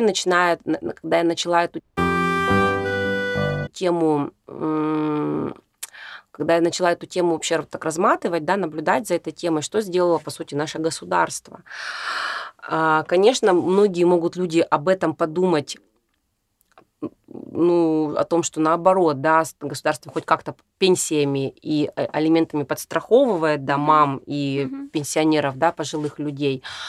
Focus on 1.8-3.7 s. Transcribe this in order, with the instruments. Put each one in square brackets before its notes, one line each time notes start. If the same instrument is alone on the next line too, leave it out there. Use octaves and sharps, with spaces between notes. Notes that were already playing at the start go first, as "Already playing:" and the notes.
[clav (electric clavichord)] F2 [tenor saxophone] G4
[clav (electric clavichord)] G2 G3 B3
[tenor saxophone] B4
[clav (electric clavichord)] G1 D5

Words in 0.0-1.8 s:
начинает, когда я начала эту